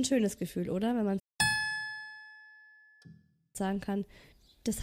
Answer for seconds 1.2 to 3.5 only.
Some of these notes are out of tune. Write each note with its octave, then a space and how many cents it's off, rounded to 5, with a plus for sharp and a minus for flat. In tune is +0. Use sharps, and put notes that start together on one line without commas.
A5 -40